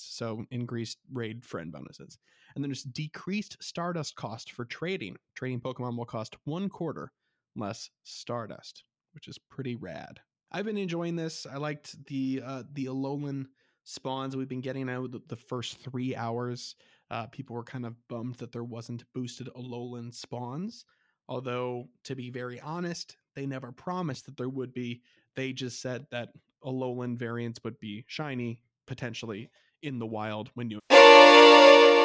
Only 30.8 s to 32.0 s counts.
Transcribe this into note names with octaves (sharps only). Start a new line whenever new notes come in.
D4 F4 A#4 C#5 D5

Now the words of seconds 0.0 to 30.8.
So, increased raid friend bonuses. And then there's decreased stardust cost for trading. Trading Pokemon will cost one quarter less stardust, which is pretty rad. I've been enjoying this. I liked the uh, the Alolan spawns we've been getting out the, the first three hours. Uh, people were kind of bummed that there wasn't boosted Alolan spawns. Although, to be very honest, they never promised that there would be. They just said that Alolan variants would be shiny, potentially in the wild when you